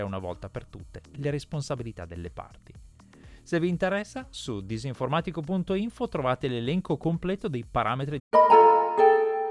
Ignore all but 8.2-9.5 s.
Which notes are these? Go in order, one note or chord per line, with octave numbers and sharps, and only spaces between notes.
A#4 D#5 B5
F4 A4 G#5 A#5
G#4 A4 G5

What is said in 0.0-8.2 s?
una volta per tutte le responsabilità delle parti. Se vi interessa, su disinformatico.info trovate l'elenco completo dei parametri